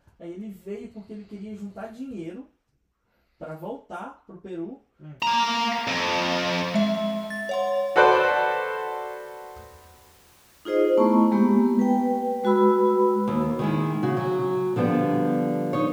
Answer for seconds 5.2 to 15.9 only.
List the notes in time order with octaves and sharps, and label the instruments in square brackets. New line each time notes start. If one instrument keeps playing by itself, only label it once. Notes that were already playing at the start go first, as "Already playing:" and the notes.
[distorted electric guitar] A#3 A#5
F2
[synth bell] G#3 E5
A6
C#5 F#5 C6
[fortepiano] F#4 A4 B4 C5 D5
[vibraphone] D#4 F4 G#4 C5 D#5
A3 B3 E4 A5 A#5 C#6
G#3 A#3 B3 G4
B4 G5
G#3 F#4 B4 B5 E6
[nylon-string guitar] D#2
D#3 G#3 E4
C#3 F#4
F#3
D3 F3 G3 B3
D#4 C#5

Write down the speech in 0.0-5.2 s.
Aí ele veio porque ele queria juntar dinheiro para voltar pro Peru Hum.